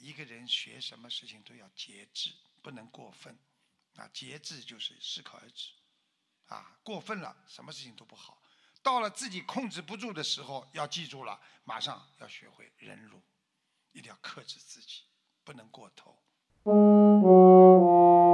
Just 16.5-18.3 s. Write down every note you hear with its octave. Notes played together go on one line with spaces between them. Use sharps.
G#3
F#3
F3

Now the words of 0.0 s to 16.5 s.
一个人学什么事情都要节制，不能过分。啊，节制就是适可而止。啊，过分了，什么事情都不好。到了自己控制不住的时候，要记住了，马上要学会忍辱，一定要克制自己，不能过头，